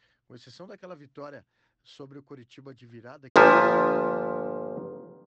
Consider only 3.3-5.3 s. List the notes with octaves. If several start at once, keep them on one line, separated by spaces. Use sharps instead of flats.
G1 A#2 F3 E5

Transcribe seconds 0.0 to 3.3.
Com exceção daquela vitória sobre o Coritiba de virada,